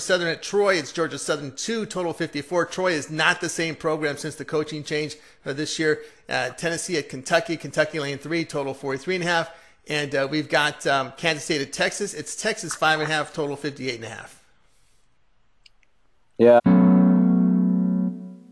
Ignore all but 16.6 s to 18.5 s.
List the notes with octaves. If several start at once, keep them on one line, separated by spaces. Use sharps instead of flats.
F#3 A3 B3 C#4